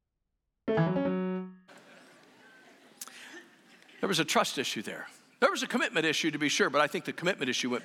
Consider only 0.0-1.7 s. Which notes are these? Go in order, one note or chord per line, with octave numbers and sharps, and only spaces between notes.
A3
E3
F#3
C#4
F#3